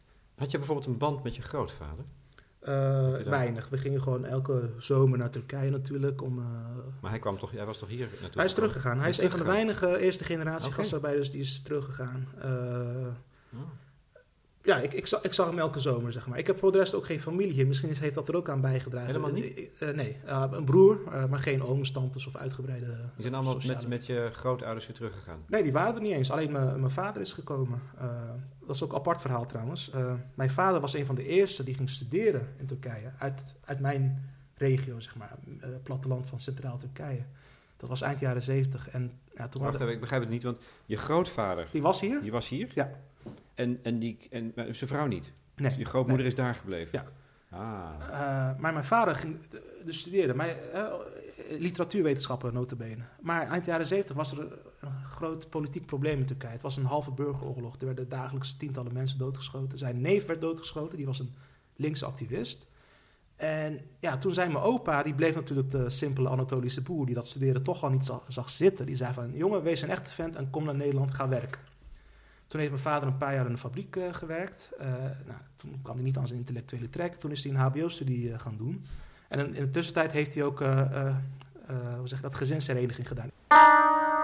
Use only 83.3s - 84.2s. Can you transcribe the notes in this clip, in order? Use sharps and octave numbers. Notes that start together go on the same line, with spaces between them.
D4 D#4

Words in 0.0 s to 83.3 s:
Had je bijvoorbeeld een band met je grootvader? Eh, weinig. We gingen gewoon elke zomer naar Turkije natuurlijk. Om, eh, Maar hij, kwam toch, hij was toch hier naartoe? hij is teruggegaan. Hij is een van de weinige eerste generatie gastarbeiders die is teruggegaan. Eh, Oh. Ja, ik, ik, zag, ik zag hem elke zomer, zeg maar. Ik heb voor de rest ook geen familie hier. Misschien is- heeft dat er ook aan bijgedragen. Helemaal niet? Eh, nee, Eh, een broer, eh, maar geen ooms, tantes of uitgebreide Die zijn allemaal sociale- met, met je grootouders weer teruggegaan. Nee, die waren er niet eens. Alleen mijn vader is gekomen. Dat is ook een apart verhaal trouwens. Mijn vader was een van de eerste die ging studeren in Turkije. Uit, uit mijn regio, zeg maar. platteland van Centraal Turkije. Dat was eind jaren zeventig. En ja, toen Wacht hadden, even, ik begrijp het niet, want je grootvader, Die was hier? die was hier? Ja. En, en, die, en zijn vrouw niet? Nee. Dus je grootmoeder is daar gebleven? Ja. Ah, Eh, maar mijn vader ging dus studeren. Maar, eh, literatuurwetenschappen notabene. Maar eind jaren zeventig was er een groot politiek probleem in Turkije. Het was een halve burgeroorlog. Er werden dagelijks tientallen mensen doodgeschoten. Zijn neef werd doodgeschoten. Die was een linkse activist. En ja, toen zei mijn opa, die bleef natuurlijk de simpele Anatolische boer... die dat studeren toch al niet zag, zag zitten. Die zei van, jongen, wees een echte vent en kom naar Nederland, ga werken. Toen heeft mijn vader een paar jaar in een fabriek eh, gewerkt. Eh, nou, toen kwam hij niet aan zijn intellectuele trek. Toen is hij een HBO-studie eh, gaan doen. En in, de tussentijd heeft hij ook hoe zeg dat, gezinshereniging gedaan.